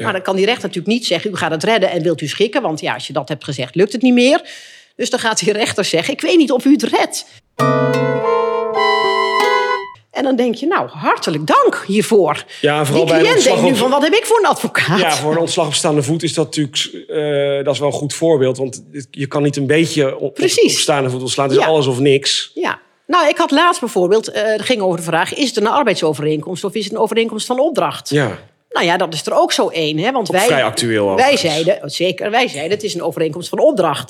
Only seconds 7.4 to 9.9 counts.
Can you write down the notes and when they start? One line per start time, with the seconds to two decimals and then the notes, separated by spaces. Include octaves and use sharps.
7.59 C#3 A3 B3 C4 B4 D#5 D6
7.94 C5
8.24 A#4 A5 C6
8.75 G#4 G5 B5 C6
9.04 G4
9.40 G#4 B4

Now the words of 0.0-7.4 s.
Ja. Maar dan kan die rechter natuurlijk niet zeggen, u gaat het redden en wilt u schikken, want ja, als je dat hebt gezegd, lukt het niet meer. Dus dan gaat die rechter zeggen, ik weet niet of u het redt.